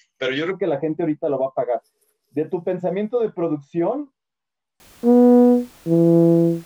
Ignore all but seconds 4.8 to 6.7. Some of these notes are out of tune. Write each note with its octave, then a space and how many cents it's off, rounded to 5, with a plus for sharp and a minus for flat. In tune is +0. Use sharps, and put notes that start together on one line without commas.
B3 -15
E3 +30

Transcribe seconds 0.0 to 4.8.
pero yo creo que la gente ahorita lo va a pagar. De tu pensamiento de producción,